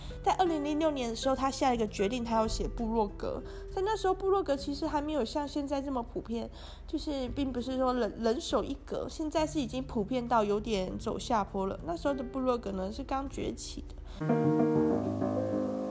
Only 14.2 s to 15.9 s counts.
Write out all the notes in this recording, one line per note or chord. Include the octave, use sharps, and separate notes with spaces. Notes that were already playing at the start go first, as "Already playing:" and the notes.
Already playing: D#3 D#4
A#3
D#3
A#3
D#2
G#1
G#1
G#1
C4
G#2
C4